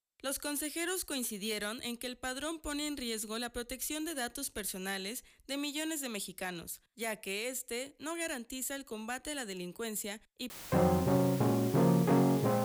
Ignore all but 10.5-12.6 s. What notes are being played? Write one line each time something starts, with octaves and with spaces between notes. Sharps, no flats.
F2 D#3 F#3 C4 C5
C3 F#3 C#4
A#2 G#3 C#4 F#4
C#3 F3 A#3
C#3 F#3 A#3 C#4 G#4
A#2 G#3 C4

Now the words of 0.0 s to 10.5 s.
Los consejeros coincidieron en que el padrón pone en riesgo la protección de datos personales de millones de mexicanos, ya que éste no garantiza el combate a la delincuencia y